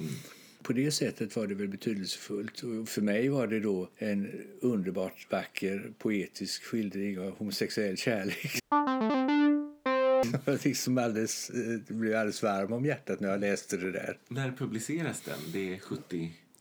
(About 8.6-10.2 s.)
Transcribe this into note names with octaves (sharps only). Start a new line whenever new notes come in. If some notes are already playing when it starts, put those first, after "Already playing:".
D4
C4
A3
D4
C4
D4
C4